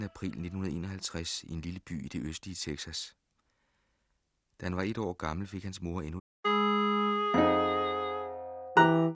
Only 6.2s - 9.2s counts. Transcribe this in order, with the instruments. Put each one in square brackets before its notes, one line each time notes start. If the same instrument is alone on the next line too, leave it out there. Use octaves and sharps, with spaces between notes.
[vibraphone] G#3 B5 E6 [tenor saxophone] G#4
[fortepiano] F2 D#4 [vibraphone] C5 F#5
[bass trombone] E3 [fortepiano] G4 A#5 F#6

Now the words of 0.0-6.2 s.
april 1951 i en lille by i det østlige Texas. Da han var et år gammel, fik hans mor endnu